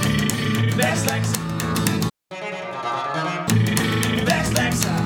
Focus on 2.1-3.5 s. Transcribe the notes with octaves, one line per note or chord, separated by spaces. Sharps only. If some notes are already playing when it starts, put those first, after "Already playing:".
F#3
G#3
F#3
A#2
C3
A#2
C3
C#3
D#3
F3